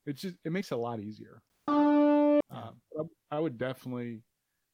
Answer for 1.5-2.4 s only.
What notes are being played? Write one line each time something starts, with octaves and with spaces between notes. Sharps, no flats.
D4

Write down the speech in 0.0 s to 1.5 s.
It's just it makes it a lot easier.